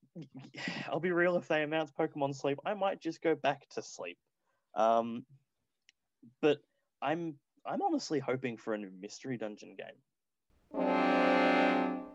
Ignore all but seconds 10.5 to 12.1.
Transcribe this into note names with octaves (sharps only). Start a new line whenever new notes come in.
F3 F#3 G#3 C4 D4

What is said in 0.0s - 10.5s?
I'll be real, if they announce Pokemon Sleep, I might just go back to sleep. Um, but I'm I'm honestly hoping for a new mystery dungeon game.